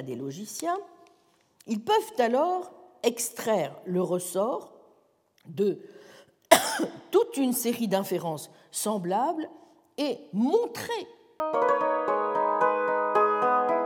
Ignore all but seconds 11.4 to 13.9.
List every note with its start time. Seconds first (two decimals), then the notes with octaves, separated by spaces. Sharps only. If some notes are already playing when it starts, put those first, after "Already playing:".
Already playing: D#4 D#5
11.53 A#3 C#5
11.62 B4
11.68 C#5
11.81 D#4
12.08 G#3 C#5
12.35 D#4
12.61 G#3 B4
12.88 D#4
13.15 G#3 G#4
13.42 B3
13.69 E4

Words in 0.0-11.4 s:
des logiciens, ils peuvent alors extraire le ressort de toute une série d'inférences semblables et montrer